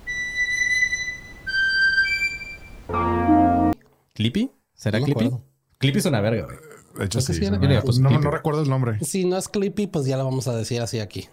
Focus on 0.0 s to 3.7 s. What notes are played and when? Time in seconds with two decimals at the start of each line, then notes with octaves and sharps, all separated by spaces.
0.07 B6
1.47 G6
2.04 D7
2.89 F2 A#3
3.27 D#4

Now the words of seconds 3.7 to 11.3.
güey. ¿Clippy? ¿Será No Clippy? acuerdo. Clippy es una verga, güey. De hecho, sí. era- no, no recuerdo el nombre. Si no es Clippy, pues ya lo vamos a decir así aquí.